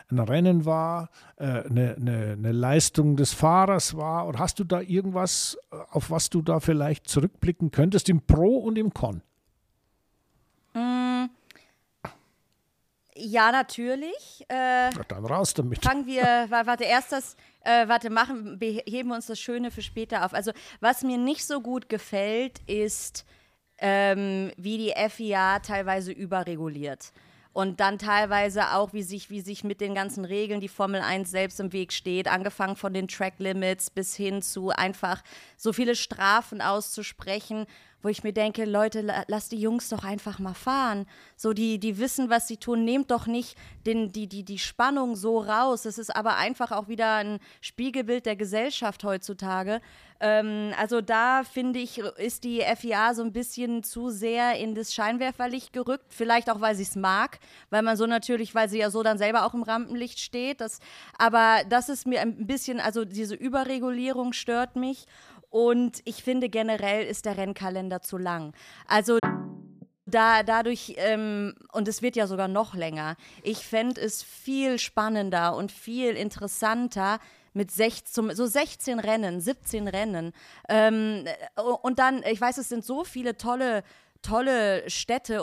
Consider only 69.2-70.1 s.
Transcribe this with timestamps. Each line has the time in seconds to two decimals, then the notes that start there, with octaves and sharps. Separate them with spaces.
69.23 D3 F#3 A3 C#4